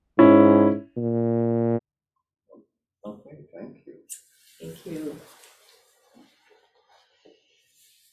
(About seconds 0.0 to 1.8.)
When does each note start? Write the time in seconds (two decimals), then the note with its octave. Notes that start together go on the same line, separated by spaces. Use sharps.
0.18 G#2 C#4 E4
0.97 A#2